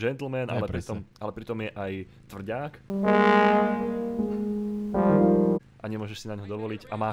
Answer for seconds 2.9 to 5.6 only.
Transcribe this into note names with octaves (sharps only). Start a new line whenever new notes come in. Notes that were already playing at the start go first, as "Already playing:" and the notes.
Already playing: G3
G#3 A#3
A#3
A#3
G#3
F3 G3
D#3
F3